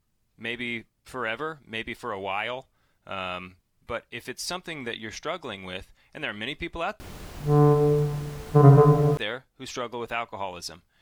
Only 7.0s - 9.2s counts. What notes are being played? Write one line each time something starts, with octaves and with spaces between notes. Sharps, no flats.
D3
D3
C#3
D3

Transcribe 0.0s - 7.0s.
Maybe forever, maybe for a while. Um, but if it's something that you're struggling with, and there are many people out